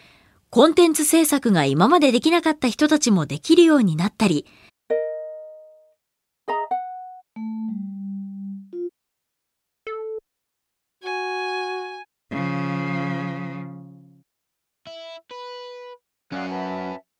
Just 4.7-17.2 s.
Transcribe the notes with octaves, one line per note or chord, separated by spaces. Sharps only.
A#4 D#5
G#4 D#5 E5 A#5
F#5
A3
G3
F4
A4
F#4 G#5
C#3 F3
E4
B4
F#2 C#4 F#4 D5 F5 F#6
B4 E5 A5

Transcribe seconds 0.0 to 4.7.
コンテンツ制作が今までできなかった人たちもできるようになったり、